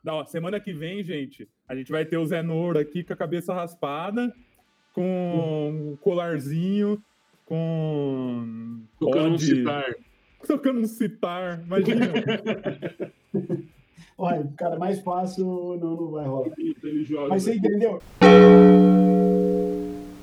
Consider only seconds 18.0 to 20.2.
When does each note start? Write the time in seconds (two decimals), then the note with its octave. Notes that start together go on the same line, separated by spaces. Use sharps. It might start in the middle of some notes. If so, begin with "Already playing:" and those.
18.21 F#3 D4 G#4 B4 F5